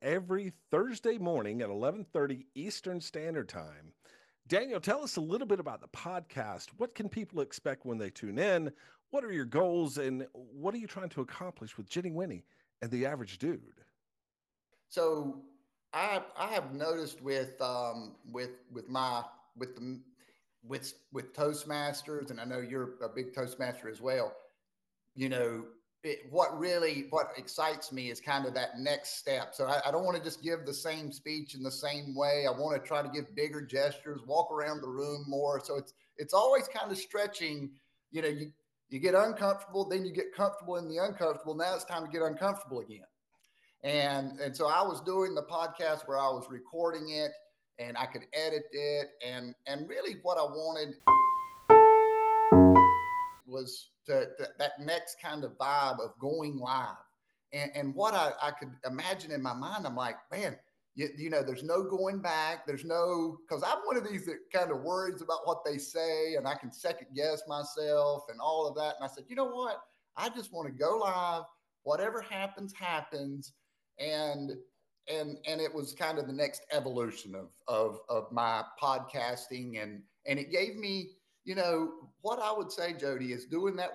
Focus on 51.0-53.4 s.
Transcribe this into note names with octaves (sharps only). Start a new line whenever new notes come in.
C6
A4
F#2
B5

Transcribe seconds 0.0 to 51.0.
every Thursday morning at 11:30 Eastern Standard Time. Daniel, tell us a little bit about the podcast. What can people expect when they tune in? What are your goals, and what are you trying to accomplish with Jenny Winnie and the Average Dude? So, I I have noticed with um, with with my with the with with Toastmasters, and I know you're a big Toastmaster as well. You know, what really what excites me is kind of that next step. So I, I don't want to just give the same speech in the same way. I want to try to give bigger gestures, walk around the room more. So it's it's always kind of stretching. You know, you you get uncomfortable, then you get comfortable in the uncomfortable. Now it's time to get uncomfortable again. And and so I was doing the podcast where I was recording it and I could edit it. And and really, what I wanted